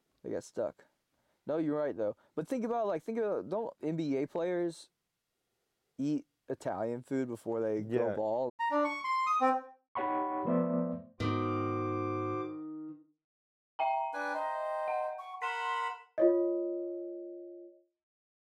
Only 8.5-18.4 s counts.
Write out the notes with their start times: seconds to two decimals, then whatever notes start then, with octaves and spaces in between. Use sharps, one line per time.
8.60 A#5
8.71 D4
8.84 C#6
9.04 C6
9.27 D#6
9.41 C4
9.95 D#4 G4 C#5 F#5 B5 C#6
10.45 F3 A3 B3 C5 D5 E5
11.20 G#2 D#3 B3 F#4 C5 D6
13.79 E5 G5 A#5
14.13 D4 B4 G#5
14.34 C5 D#5
14.88 F#5
15.19 C#6
15.42 A#4 F#5 B5 C6 B6 E7
16.18 F4 C#5 D#5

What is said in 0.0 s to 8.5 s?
They got stuck. No, you're right though. But think about like think about don't NBA players eat Italian food before they go ball?